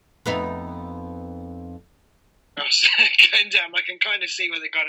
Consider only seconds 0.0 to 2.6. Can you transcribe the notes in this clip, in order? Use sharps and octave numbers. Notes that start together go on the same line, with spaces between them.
F2 B3 D#4